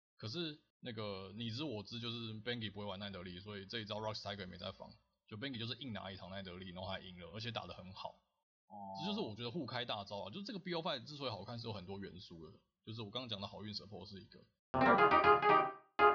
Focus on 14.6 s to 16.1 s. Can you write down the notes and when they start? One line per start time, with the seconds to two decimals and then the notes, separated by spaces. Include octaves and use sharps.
14.74 C3
14.81 C4
14.86 G3 A#3
14.98 F4 G#4
15.11 D#4 G4
15.24 F4 G#4
15.42 G#4
15.49 D#4 G4
15.99 F4 G#4